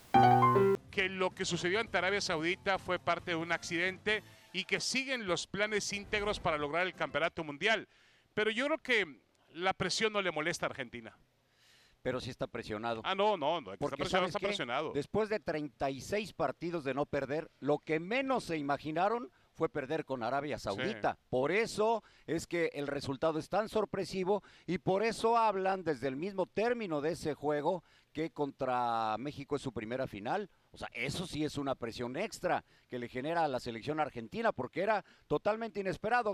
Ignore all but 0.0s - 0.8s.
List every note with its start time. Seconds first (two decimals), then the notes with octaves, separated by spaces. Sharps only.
0.14 B2 G5
0.23 F#5
0.31 G5
0.42 C6
0.55 G3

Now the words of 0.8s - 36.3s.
que lo que sucedió ante Arabia Saudita fue parte de un accidente y que siguen los planes íntegros para lograr el campeonato mundial. Pero yo creo que la presión no le molesta a Argentina. Pero sí está presionado. Ah, no, no, no está presionado, está presionado. Después de 36 partidos de no perder, lo que menos se imaginaron fue perder con Arabia Saudita. Por eso es que el resultado es tan sorpresivo y por eso hablan desde el mismo término de ese juego que contra México es su primera final. O sea, eso sí es una presión extra que le genera a la selección argentina porque era totalmente inesperado.